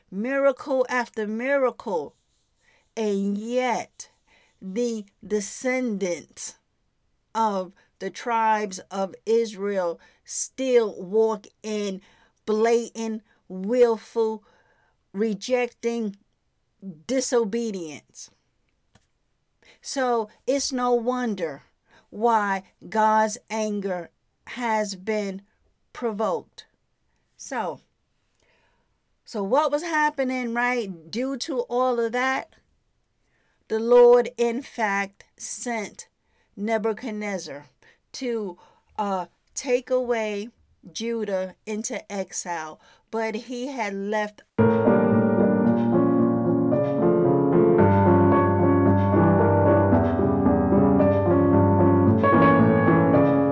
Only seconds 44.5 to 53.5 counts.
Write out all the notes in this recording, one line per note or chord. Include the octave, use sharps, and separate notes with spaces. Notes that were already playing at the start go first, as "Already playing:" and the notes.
A2 A#4
G3 A#3 D4
A2
G3 A#3 D4
A#2
F3 C#4
A#2
F3 C#4
C#3 D5
F3 A3
C#3
F3 A3
G2
F3 C#4
G2 C#5
F3 C#4
G2
E3 G3 D4
G2 A#4
E3 G3 D4 C#5
E2 E5
C#3 G3
E2
C#3 G3
G2 D5
F3 C#4
G2
F3 C#4
A2
C#5
E3 A#3 C#4
C#5
A2
E3 A#3 C#4
C#3 D5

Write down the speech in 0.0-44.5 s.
miracle after miracle. And yet, the descendants of the tribes of Israel still walk in blatant, willful, rejecting disobedience. So it's no wonder why God's anger has been provoked. So, so what was happening, right? Due to all of that, the Lord, in fact, sent Nebuchadnezzar to uh, take away Judah into exile, but he had left